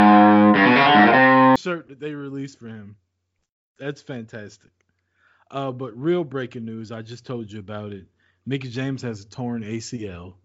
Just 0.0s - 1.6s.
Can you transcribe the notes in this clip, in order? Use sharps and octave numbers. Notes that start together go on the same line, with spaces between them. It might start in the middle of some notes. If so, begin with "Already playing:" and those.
Already playing: G#2
G2
B2
C#3
D3
G#2
A#2
C3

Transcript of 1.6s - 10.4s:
shirt that they released for him. That's fantastic. Uh, but real breaking news, I just told you about it. Mickie James has a torn ACL.